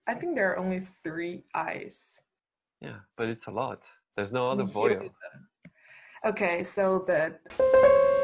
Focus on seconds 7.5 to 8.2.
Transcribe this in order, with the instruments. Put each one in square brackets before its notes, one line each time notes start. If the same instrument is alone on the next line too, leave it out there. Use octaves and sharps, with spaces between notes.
[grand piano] C5
C5
C#5